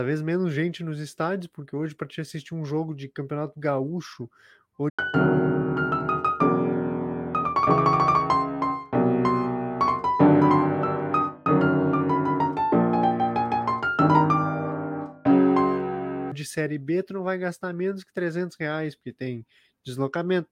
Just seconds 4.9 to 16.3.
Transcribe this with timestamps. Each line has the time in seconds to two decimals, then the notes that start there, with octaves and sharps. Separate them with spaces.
4.99 F#6
5.13 E1 D2 C3 D#3 F#3 F6
5.77 F6
5.92 E6
6.09 D#6
6.24 D#6
6.40 E1 E2 C#3 F#3 D6
7.35 D#6
7.45 D6
7.56 C#6
7.63 D6
7.67 C#2 C#3 E3 C#6
7.78 D6
7.86 C#6
7.93 D6
8.00 C#6
8.08 D6
8.15 C#6
8.30 C6
8.62 C6
8.93 C2 B2 F#3
9.25 C6
9.81 C#6
9.88 C6
10.04 B5
10.19 G#1 G2 D3 F#3
10.42 B5
10.51 C6
10.83 E6
11.14 D#6
11.46 G1 F#2 D#3 F#3 D#6
11.61 F6
11.93 D6
12.09 B5
12.25 B5
12.40 A#5
12.57 A5
12.72 A#1 A#2 F3
12.93 G#5
13.03 G5
13.20 G5
13.36 G#5
13.52 G#5
13.67 C6
13.83 F6
13.99 G#1 G2 D#3 E6
14.10 B5
14.15 A#5
14.30 D6
15.25 C#2 C#3 F#3
15.56 C6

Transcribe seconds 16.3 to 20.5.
de Série B, tu não vai gastar menos que 300 reais, porque tem deslocamento,